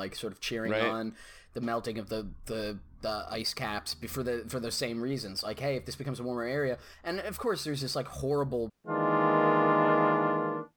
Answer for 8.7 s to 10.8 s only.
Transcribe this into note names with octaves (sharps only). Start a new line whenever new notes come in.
D#3 E3 G#3 A#3 D4 F4